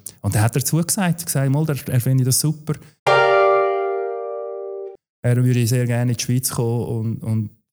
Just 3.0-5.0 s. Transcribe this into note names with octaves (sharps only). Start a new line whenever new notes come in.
G4 A#4 D5 F5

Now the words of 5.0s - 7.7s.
er würde sehr gerne in die Schweiz kommen und, und